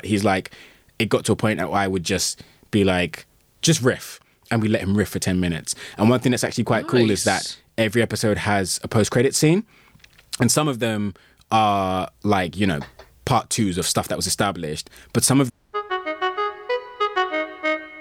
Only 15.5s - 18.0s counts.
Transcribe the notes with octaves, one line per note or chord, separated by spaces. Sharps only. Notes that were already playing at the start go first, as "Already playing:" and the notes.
G#4
F#4
D#4
F#4
G#4
B4
G#4
F#4
D#4
D#4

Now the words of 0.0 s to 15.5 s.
he's like, it got to a point that I would just be like, just riff, and we let him riff for ten minutes. And one thing that's actually quite cool is that every episode has a post credit scene and some of them are like you know part twos of stuff that was established but some of